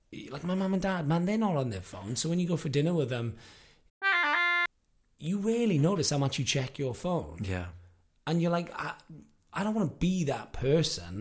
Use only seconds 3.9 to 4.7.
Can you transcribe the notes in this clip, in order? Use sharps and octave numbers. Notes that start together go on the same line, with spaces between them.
G4
F4
D4
F4